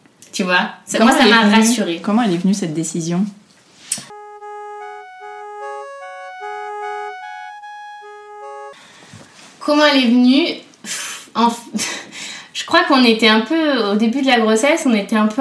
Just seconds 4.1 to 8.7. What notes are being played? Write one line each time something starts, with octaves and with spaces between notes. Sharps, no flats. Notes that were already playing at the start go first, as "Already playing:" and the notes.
Already playing: G#4
G#4
F#5
G#4
C#5
F#5
G#4
F#5
G#5
G#5
G#4
C#5